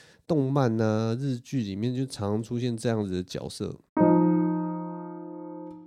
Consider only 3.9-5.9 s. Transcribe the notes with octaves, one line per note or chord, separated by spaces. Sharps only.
F3 D#4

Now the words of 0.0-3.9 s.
动漫啊、日剧里面就常常出现这样子的角色。